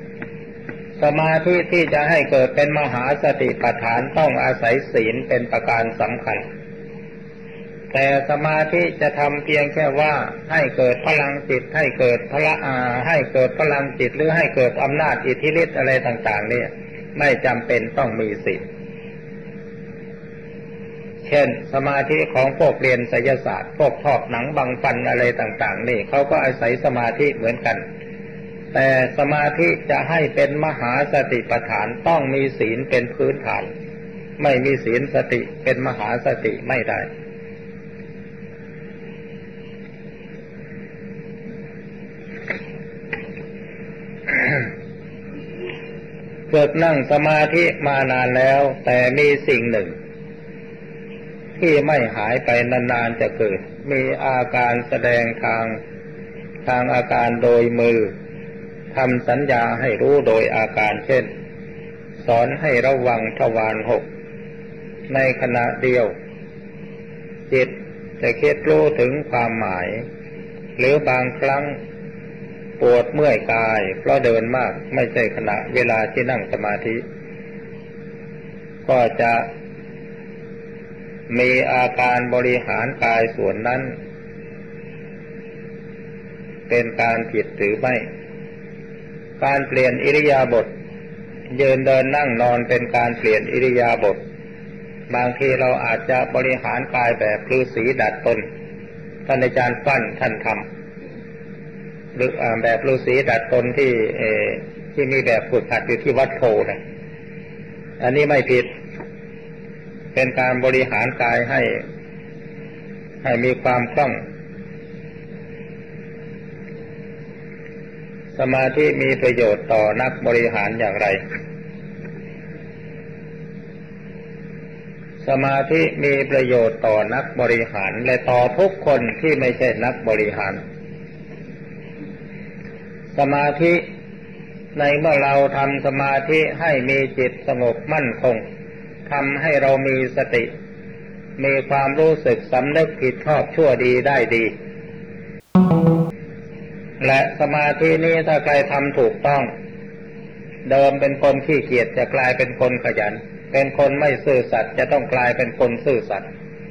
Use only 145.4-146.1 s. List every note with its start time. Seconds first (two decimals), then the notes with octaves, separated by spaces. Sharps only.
145.55 F#3
145.71 E3
145.87 E3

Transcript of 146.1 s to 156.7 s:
และสมาธินี้ถ้าใครทำถูกต้องเดิมเป็นคนขี้เกียจจะกลายเป็นคนขยันเป็นคนไม่ซื่อสัตย์จะต้องกลายเป็นคนซื่อสัตย์